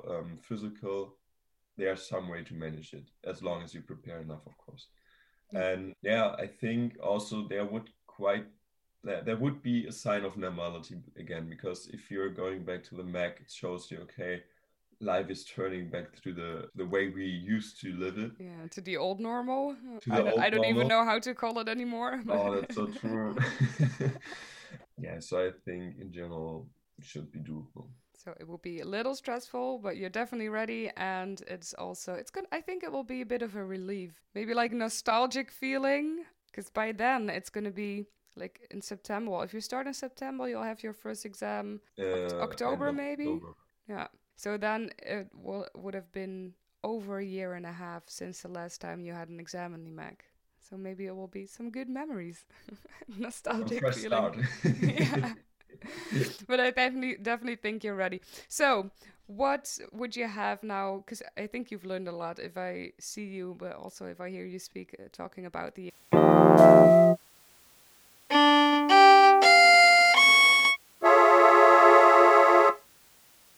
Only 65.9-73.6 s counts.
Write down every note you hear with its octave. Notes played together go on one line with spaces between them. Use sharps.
D#2 F3 G4 D#5
E5
D4
G4
F5
C#6
F4 G#4 A4 C#5 E5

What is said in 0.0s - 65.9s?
um, physical. There's some way to manage it as long as you prepare enough, of course. And yeah, I think also there would quite there would be a sign of normality again because if you're going back to the MECC, it shows you okay, life is turning back to the the way we used to live it. Yeah, to the old normal. The I, don't, I don't even know how to call it anymore. Oh, that's so true. yeah, so I think in general it should be doable. So it will be a little stressful, but you're definitely ready, and it's also it's good. I think it will be a bit of a relief, maybe like nostalgic feeling, because by then it's going to be like in September. Well, if you start in September, you'll have your first exam uh, October, maybe. October. Yeah. So then it will, would have been over a year and a half since the last time you had an exam in the MECC. So maybe it will be some good memories, nostalgic feeling. yeah. but I definitely definitely think you're ready. So, what would you have now? Because I think you've learned a lot. If I see you, but also if I hear you speak, uh, talking about the